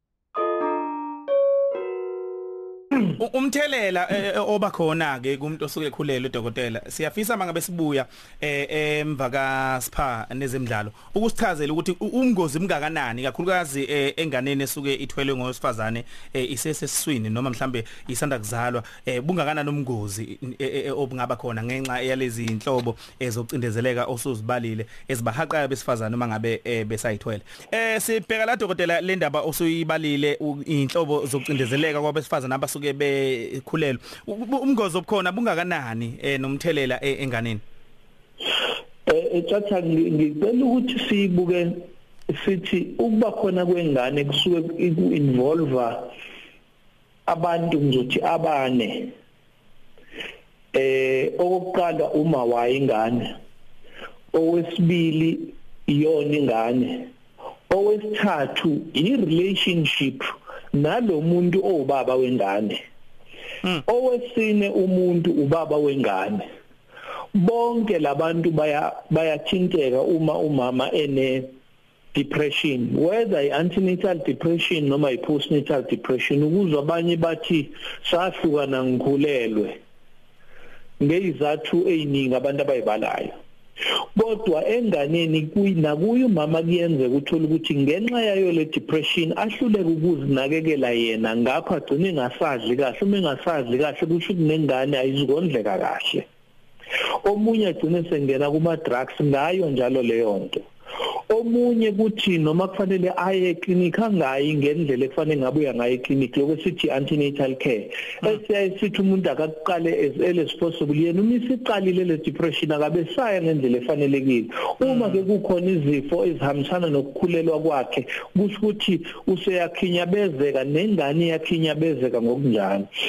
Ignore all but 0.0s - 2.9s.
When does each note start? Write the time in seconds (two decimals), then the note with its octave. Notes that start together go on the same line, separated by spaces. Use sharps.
0.35 F4 A4 D#5 C6 D#6
0.61 D4 A#5 D6
1.28 C#5
1.71 F#4 A#4 B4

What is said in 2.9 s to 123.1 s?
Umthelela eh, eh, oba khona ke kumuntu osuke ekhulelwe dokotela. Siyafisa mangabe sibuya eh emva ka spa nezemidlalo. Ukusichazela ukuthi umngozi mngakanani kakhulukazi enganeni esuke ithwelwe ngowesifazane eh, isesesiswini noma mhlambe isanda kuzalwa bungakanani umngozi obungaba khona ngenxa yalezi inhlobo ezocindezeleka osuzibalile ezibahaqayo besifazane uma ngabe besayithwele. Eh sibheka la dokotela le ndaba osuyibalile inhlobo zokucindezeleka kwabesifazane abasuke bekhulelwe. U- u- Umngozi obukhona bungakanani eh nomthelela eh, enganeni? eh etsatha ngicela ukuthi sibuke sithi ukuba khona kwengane kusuke ku involve abantu ngizothi abane eh okokuqala uma wayingane owesibili iyona ingane owesithathu i-relationship nalomuntu owubaba wengane. Owesine umuntu ubaba wengane. Bonke labantu baya bayathinteka uma umama ene depression. Whether i-antenatal depression noma i-postnatal depression ukuzwa abanye bathi sahlukana ngikhulelwe ngezathu eziningi abantu abayibalayo. Kodwa enganeni kunakuyo umama kuyenzeka uthola ukuthi ngenxa yayo le depression ahluleke ukuzinakekela yena. Ngakho agcine engasadli kahle uma engasadli kahle kusho ukuthi nengane ayizikondleka kahle. Omunye agcine sengena kuma drugs ngayo njalo leyo nto. Omunye kuthi noma kufanele aye eclinic angayi ngendlela ekufanele ngabe uya ngayo eclinic lokho sithi antenatal care. Esiyayithi umuntu akaqale as early as possible yena uma isiqalile le depression akabe saya ngendlela efanelekile. Uma ke kukhona izifo ezihambisana nokukhulelwa kwakhe kusho ukuthi useyakhinyabezeka nengane yakhinyabezeka ngokunjalo.